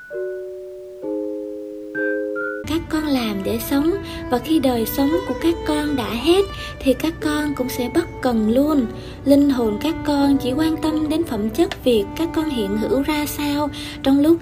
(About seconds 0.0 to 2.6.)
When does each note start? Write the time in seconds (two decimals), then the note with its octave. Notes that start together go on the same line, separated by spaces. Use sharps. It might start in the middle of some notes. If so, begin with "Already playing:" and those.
Already playing: F#6
0.10 F#4 A#4 D5
1.02 D#4 G#4 C5
1.95 D#4 G#4 C5 G6
2.36 F6
2.41 F#6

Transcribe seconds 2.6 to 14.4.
các con làm để sống, và khi đời sống của các con đã hết, thì các con cũng sẽ bất cần luôn. Linh hồn các con chỉ quan tâm đến phẩm chất việc các con hiện hữu ra sao trong lúc